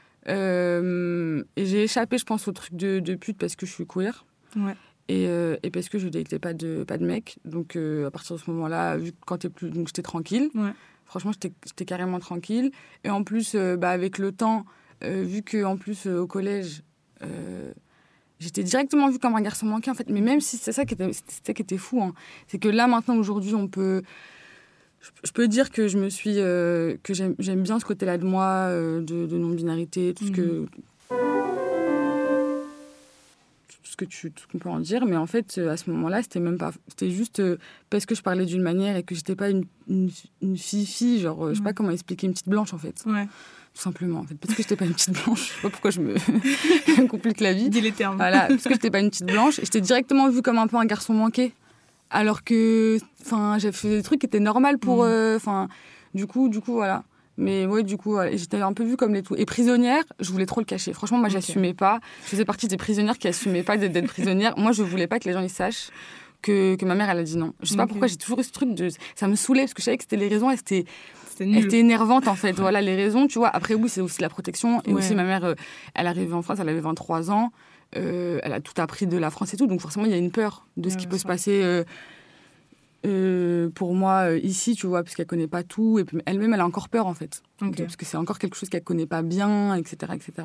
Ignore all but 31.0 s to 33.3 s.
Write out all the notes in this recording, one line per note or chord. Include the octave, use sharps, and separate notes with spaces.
B3 B4
D4
G4
F#4
F#4 C5
E4
D4
D4
D4